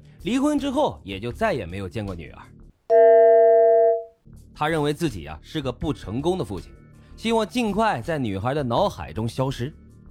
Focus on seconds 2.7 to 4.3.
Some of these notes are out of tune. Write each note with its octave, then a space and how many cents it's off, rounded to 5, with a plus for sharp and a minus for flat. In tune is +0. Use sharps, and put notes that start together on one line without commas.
A#4 +0 E5 +25